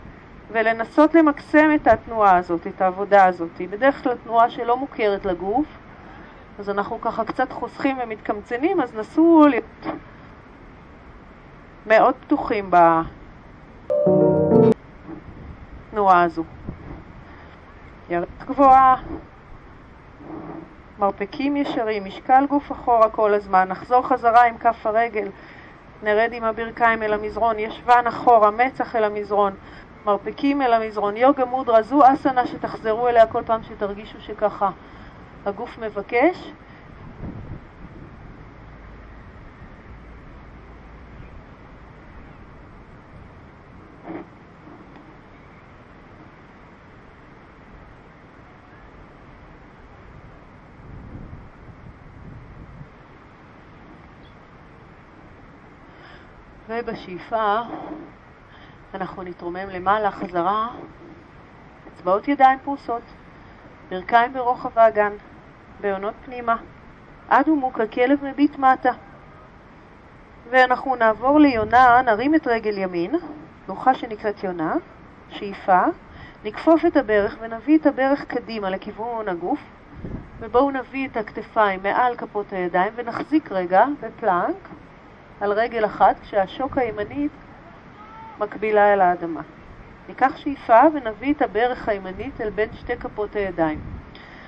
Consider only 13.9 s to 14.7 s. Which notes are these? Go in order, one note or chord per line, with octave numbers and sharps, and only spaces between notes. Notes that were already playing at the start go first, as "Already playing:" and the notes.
Already playing: C5 D5
F#2 D#3 F#3
A#4
A#4
C3 F3 A#3 A4